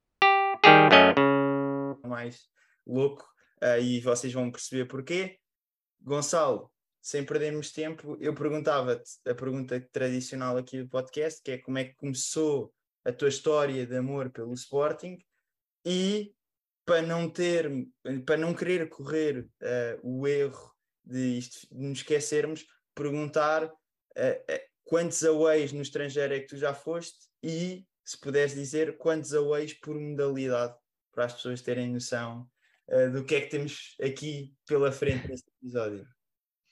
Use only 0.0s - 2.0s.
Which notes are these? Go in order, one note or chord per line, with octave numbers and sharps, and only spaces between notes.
G4
D#3 G3 G4 G#4
F#2 A3 C#4 D#5
C#3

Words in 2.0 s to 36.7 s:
mais louco uh, e vocês vão perceber porquê. Gonçalo, sem perdermos tempo, eu perguntava-te a pergunta tradicional aqui do podcast, que é como é que começou a tua história de amor pelo Sporting e para não ter, para não querer correr uh, o erro de, isto, de nos esquecermos, perguntar uh, uh, quantos aways no estrangeiro é que tu já foste e, se puderes dizer, quantos aways por modalidade, para as pessoas terem noção do que é que temos aqui pela frente neste episódio.